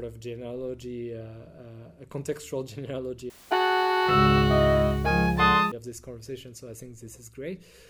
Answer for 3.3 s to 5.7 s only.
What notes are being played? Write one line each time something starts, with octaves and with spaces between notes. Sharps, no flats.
F#4 G#4 F#5 A5
G#1 C#2 G2 G#3 E6
E4 D#5
D#3 F3 G#3 G#5
D3 G#3 F#5 A5 C6 D#6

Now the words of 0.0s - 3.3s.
of genealogy, uh, uh a contextual genealogy